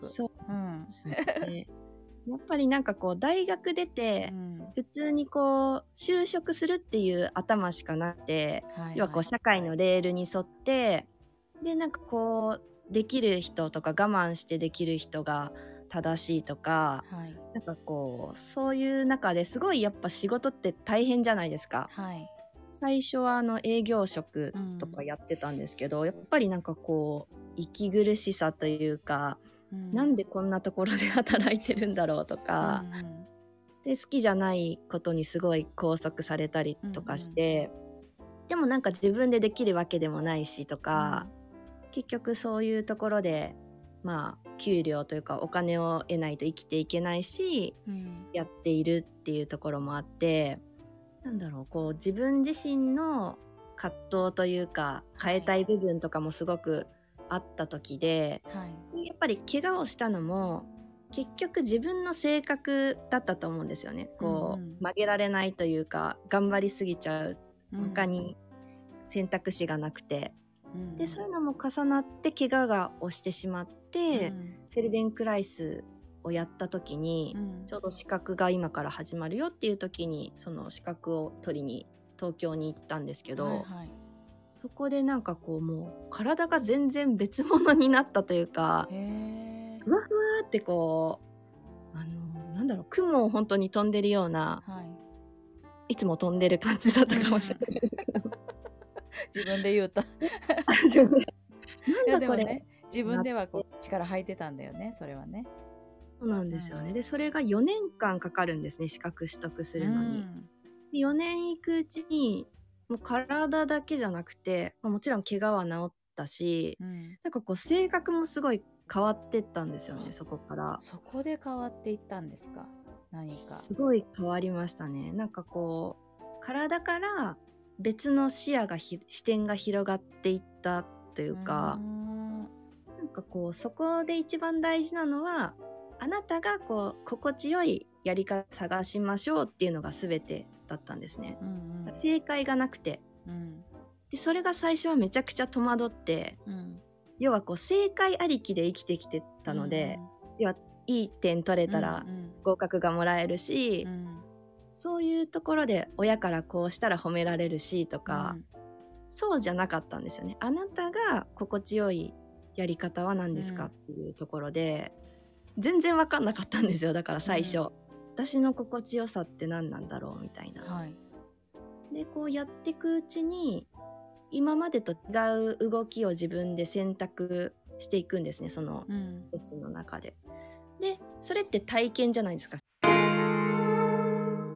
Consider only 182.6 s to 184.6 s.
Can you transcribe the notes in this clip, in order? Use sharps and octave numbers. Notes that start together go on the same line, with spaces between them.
D#3 G#3 F4 G#4 A4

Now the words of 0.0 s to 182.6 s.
そう。うん。やっぱりなんかこう大学出てうん。普通にこう就職するっていう頭しかなくて、はい要はこう社会のレールに沿ってでなんかこうできる人とか我慢してできる人が正しいとかはい。なんかこうそういう中ですごいやっぱ仕事って大変じゃないですか。はい。最初はあの営業職とかやってたんですけど、やっぱりなんかこう息苦しさというか、うん。なんでこんなところで働いてるんだろうとか、うんうん。で好きじゃないことにすごい拘束されたりとかして、でもなんか自分でできるわけでもないしとか、結局そういうところでまあ給料というかお金を得ないと生きていけないしうん。やっているっていうところもあってなんだろうこう自分自身の葛藤というか変えたい部分とかもすごくあった時で、はい。でやっぱり怪我をしたのも結局自分の性格だったと思うんですよね。こう、うんうん。曲げられないというか頑張りすぎちゃう。うん。他に選択肢がなくて、うん。でそういうのも重なって怪我がをしてしまって、うん。フェルデンクライスをやった時に、うん。ちょうど資格が今から始まるよっていう時にその資格を取りに東京に行ったんですけど、はいはい。そこでなんかこうもう体が全然別物になったというかふわふわってこうあのなんだろう雲を本当に飛んでるようなはい。いつも飛んでる感じだったかもしれないけど、自分で言うとい自分でなやんだこれ、自分ではこう力入ってたんだよねそれはね。そうなんですよね。で、それが4年間かかるんですね、資格取得するのに。うん で4年行くうちに、もう体だけじゃなくて、まあもちろん怪我は治ったし、うんなんかこう性格もすごい変わってったんですよね、そこから。そこで変わっていったんですか？何か。すごい変わりましたね。なんかこう、体から別の視野がひ、視点が広がっていったというか、うんなんかこう、そこで一番大事なのは、あなたがこう、心地よいやり方探しましょうっていうのが全てだったんですね。うん正解がなくて。うん。で、それが最初はめちゃくちゃ戸惑って、うん。要はこう、正解ありきで生きてきてたので、要は、いい点取れたらうん。合格がもらえるし、うんそういうところで親からこうしたら褒められるしとか、そうじゃなかったんですよね。あなたが心地よいやり方は何ですかうんっていうところで、全然わかんなかったんですよ。だから最初。うん私の心地よさって何なんだろうみたいな。はい。で、こうやっていくうちに、今までと違う動きを自分で選択していくんですね。そのうんレッスンの中で。で、それって体験じゃないですか。